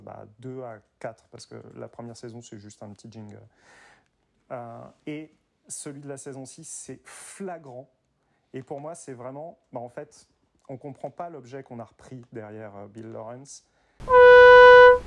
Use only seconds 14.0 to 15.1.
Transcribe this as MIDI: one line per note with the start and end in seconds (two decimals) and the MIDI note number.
14.11 14.91 71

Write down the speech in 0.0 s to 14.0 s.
2 euh, bah, à 4, parce que la première saison c'est juste un petit jingle, euh, et celui de la saison 6, c'est flagrant. Et pour moi, c'est vraiment, bah, en fait, on comprend pas l'objet qu'on a repris derrière euh, Bill Lawrence